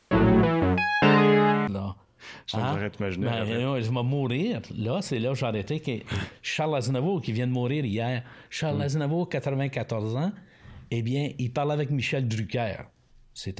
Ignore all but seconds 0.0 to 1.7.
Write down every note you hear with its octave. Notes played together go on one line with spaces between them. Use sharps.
A#1 A2 F#3
E3
F#2
G#5
D3 G#3 C5 A5 A#5
G#4